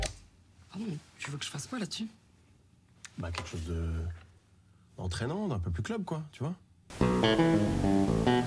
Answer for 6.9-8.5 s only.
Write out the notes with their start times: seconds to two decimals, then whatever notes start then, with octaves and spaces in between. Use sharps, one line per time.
7.01 B1
7.23 A2
7.38 E3
7.54 G#2
7.67 F#1
7.84 G2
8.08 A1
8.27 B2